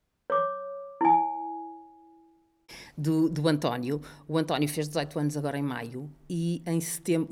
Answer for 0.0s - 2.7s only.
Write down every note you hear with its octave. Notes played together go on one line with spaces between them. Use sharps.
C#5 D6
E4 G#5